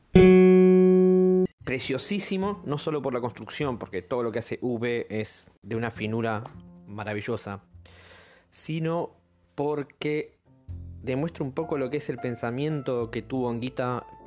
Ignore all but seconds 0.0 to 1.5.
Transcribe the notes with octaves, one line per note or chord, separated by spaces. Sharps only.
F#3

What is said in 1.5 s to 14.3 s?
preciosísimo, no solo por la construcción, porque todo lo que hace V es de una finura maravillosa, sino porque demuestra un poco lo que es el pensamiento que tuvo Anguita